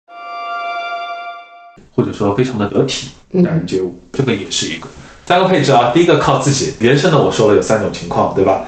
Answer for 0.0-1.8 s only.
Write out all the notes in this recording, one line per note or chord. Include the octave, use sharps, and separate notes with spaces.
F5 D6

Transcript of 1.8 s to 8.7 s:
或者说非常的得体，待人接物，这个也是一个。三个配置啊，第一个靠自己，人生的我说了有三种情况，对吧？